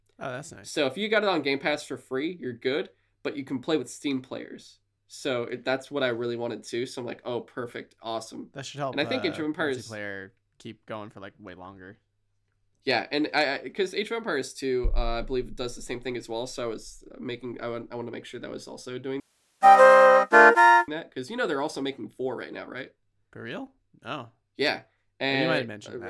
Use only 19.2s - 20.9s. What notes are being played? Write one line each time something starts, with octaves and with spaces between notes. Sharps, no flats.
G3 C4 D#5 G5
C5
A3 D4 F4 A#4
F4 A#5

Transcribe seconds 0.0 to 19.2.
Oh, that's nice. So if you got it on Game Pass for free, you're good, but you can play with Steam players. So it, that's what I really wanted to. So I'm like, oh, perfect, awesome. That should help. And I think uh, Age of Empires- multiplayer keep going for like way longer. Yeah, and I because Age of Empires two, uh, I believe does the same thing as well. So I was making I want I want to make sure that was also doing